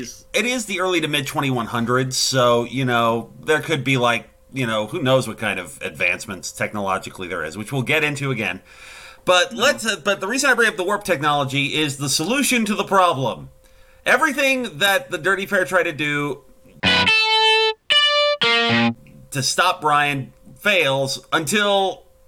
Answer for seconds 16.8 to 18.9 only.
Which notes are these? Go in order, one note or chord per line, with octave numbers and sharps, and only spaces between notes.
F#2 B4
A4
D5
A#3
A#2